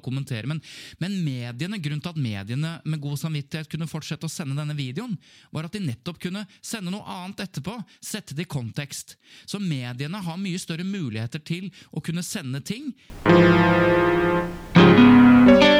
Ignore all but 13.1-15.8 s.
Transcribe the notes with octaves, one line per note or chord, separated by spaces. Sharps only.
G#2 E3 F3
G#2 C#3 F3 F4 G4
B3
G3 C#5
D4 D5